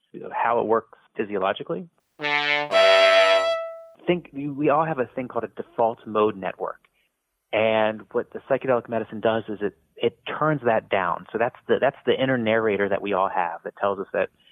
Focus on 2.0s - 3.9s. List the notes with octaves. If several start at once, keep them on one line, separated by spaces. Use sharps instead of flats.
D3
G2 E5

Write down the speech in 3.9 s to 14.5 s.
Think we all have a thing called a default mode network. And what the psychedelic medicine does is it it turns that down. So that's the that's the inner narrator that we all have that tells us that